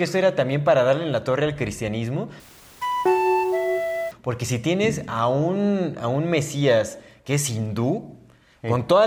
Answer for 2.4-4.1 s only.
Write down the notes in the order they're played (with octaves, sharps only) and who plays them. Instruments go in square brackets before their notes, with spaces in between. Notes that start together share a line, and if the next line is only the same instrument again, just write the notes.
[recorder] B5
[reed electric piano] F#4 [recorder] A5
[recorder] E5